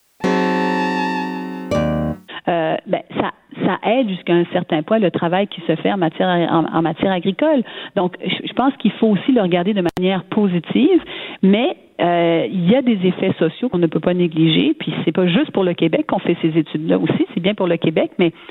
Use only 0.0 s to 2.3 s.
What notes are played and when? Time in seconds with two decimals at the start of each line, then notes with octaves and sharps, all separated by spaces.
0.24 F#3 C4 D#4 G#4 A5 A#5
1.71 D#2 D5